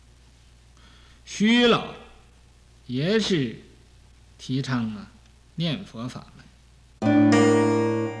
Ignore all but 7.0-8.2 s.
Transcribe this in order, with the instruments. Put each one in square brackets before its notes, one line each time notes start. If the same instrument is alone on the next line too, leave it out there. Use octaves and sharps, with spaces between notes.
[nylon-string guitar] A2 D4
[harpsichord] A#3